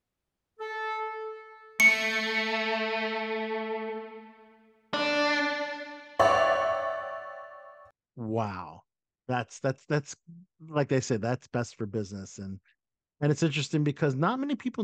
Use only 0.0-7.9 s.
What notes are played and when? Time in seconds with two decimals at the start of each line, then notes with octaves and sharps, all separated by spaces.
0.59 A4
1.80 A3 C#7
4.94 D4
6.19 C#5 D5 E5 F#5 G5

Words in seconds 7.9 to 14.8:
Wow. That's that's that's like they said, that's best for business. And and it's interesting because not many people